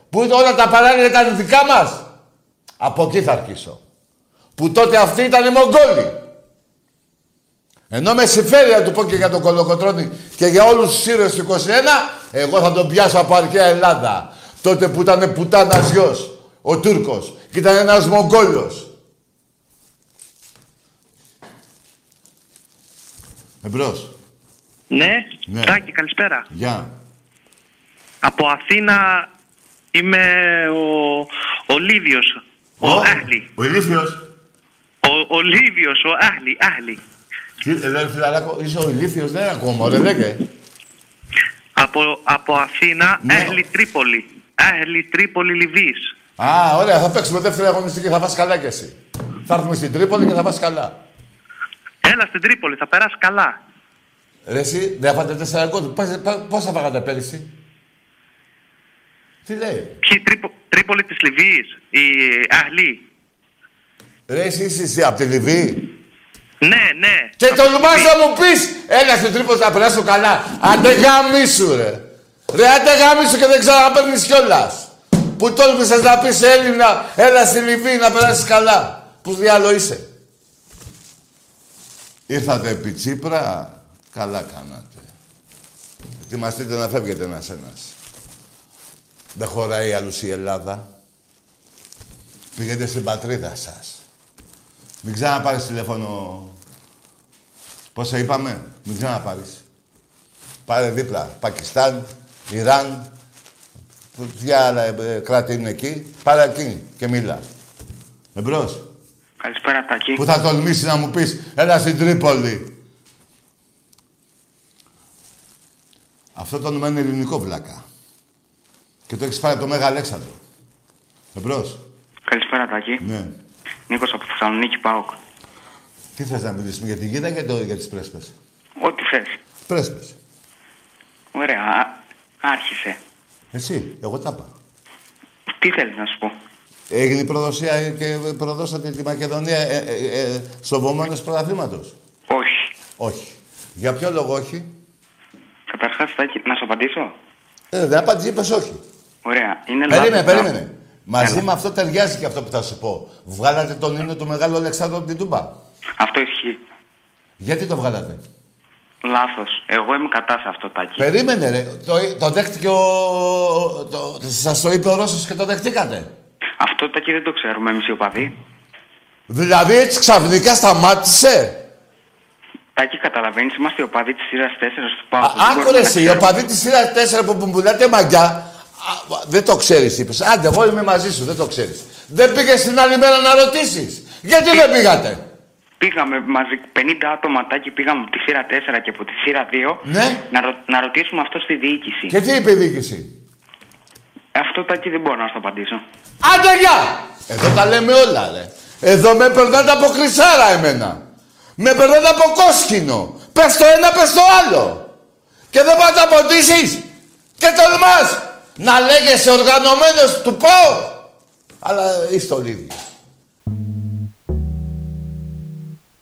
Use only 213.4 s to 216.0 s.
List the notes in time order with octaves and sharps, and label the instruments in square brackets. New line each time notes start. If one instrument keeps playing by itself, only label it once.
[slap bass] G#2 A3
[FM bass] D2 [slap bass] D#3 F#3